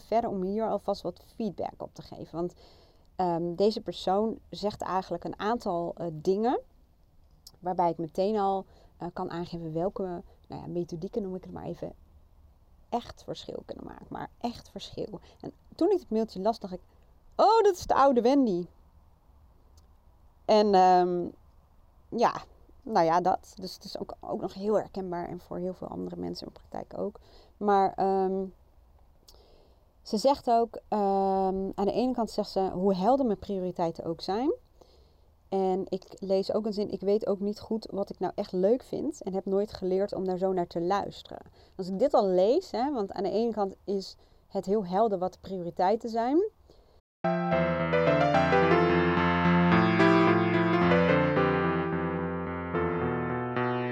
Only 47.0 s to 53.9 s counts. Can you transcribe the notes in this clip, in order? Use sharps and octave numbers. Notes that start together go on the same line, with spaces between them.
F3 E5 G5
E2 C5 E5
E2
B4 D5
D3 C5 E5
D5 F5
F2 E5 G5
G4 B4
E3
F4 A4
F2
F2
F3
A2
F3 E4 G4
A2 F4
F3 E4
F4
F2
B4 D5
D3 A4 C5
F2 G4 B4
E3
F2
F2
F2
E2 F4 A4
B2
B2
B2